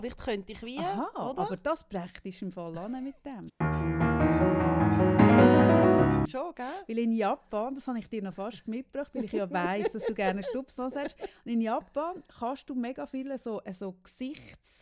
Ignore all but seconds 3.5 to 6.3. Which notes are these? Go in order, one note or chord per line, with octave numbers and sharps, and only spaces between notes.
D#2 A#3
E3
D#2 A#3
E2 D#4
F#3
E2
G#2
F#3
G#2 G#3
A#3
F#3 B3
G#2 D#4
E4
G#2
F#4
C#2